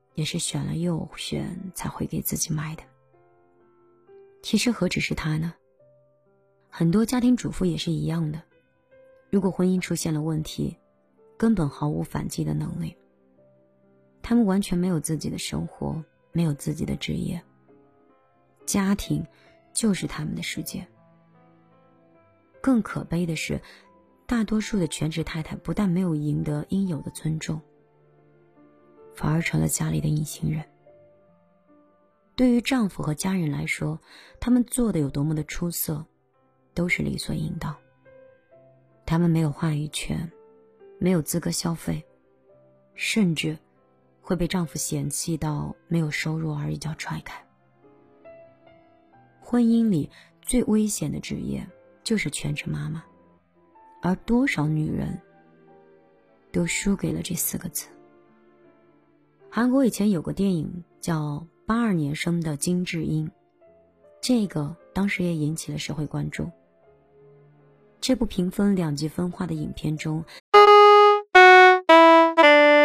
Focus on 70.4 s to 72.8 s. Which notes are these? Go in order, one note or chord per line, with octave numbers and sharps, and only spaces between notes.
G#4
G#4
F#4
E4
E4
D4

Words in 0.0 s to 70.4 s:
也是选了又选才会给自己买的。其实何止是他呢？很多家庭主妇也是一样的。如果婚姻出现了问题，根本毫无反击的能力。他们完全没有自己的生活，没有自己的职业，家庭。就是他们的世界。更可悲的是，大多数的全职太太不但没有赢得应有的尊重，反而成了家里的隐形人。对于丈夫和家人来说，他们做的有多么的出色，都是理所应当。他们没有话语权，没有资格消费，甚至会被丈夫嫌弃到没有收入而一脚踹开。婚姻里最危险的职业就是全职妈妈，而多少女人都输给了这四个字。韩国以前有个电影叫《八二年生的金智英》，这个当时也引起了社会关注。这部评分两极分化的影片中，